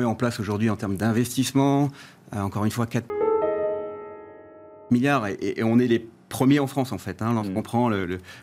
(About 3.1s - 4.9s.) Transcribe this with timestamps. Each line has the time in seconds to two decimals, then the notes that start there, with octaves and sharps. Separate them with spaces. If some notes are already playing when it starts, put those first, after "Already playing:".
Already playing: G#4
3.21 A4
3.42 D#5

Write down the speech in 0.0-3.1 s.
en place aujourd'hui en termes d'investissement, encore une fois, 4